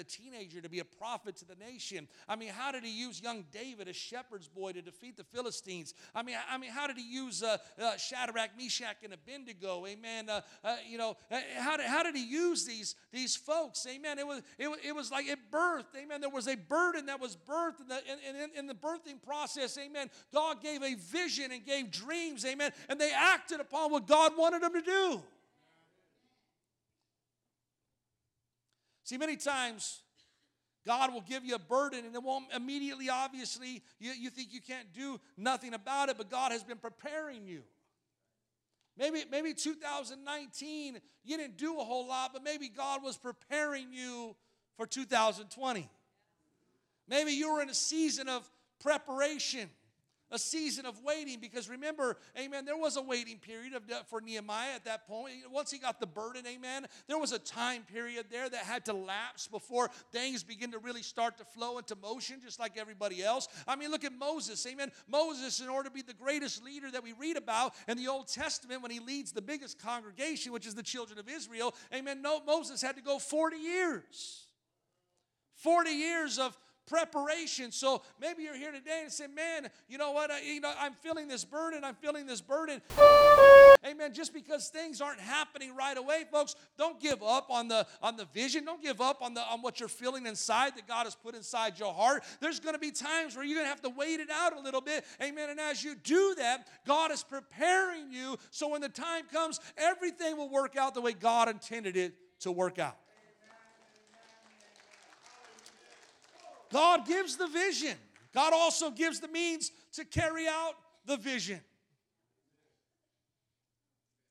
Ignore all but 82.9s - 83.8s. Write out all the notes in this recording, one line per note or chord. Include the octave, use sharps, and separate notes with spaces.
D5
C#5